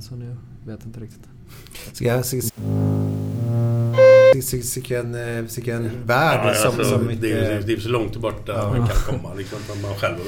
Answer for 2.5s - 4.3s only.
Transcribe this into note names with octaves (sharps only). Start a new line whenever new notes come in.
G#1
A#2
C5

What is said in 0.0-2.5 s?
Så jag vet inte riktigt.